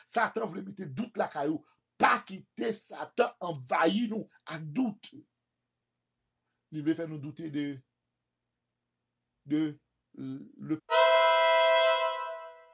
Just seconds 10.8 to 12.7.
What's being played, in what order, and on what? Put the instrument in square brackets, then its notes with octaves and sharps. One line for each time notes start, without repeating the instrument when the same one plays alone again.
[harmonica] B4 C5 E5